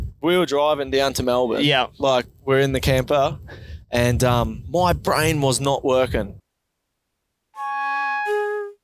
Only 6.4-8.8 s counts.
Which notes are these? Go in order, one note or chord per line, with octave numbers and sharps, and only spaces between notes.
G#5 C#6
G#4